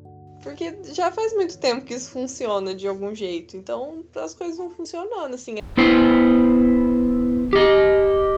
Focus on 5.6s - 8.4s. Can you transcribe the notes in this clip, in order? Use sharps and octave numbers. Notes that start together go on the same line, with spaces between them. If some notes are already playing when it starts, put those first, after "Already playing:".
B3 E4 C5
G4 D#5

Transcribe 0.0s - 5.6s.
Porque já faz muito tempo que isso funciona de algum jeito. Então as coisas vão funcionando, assim.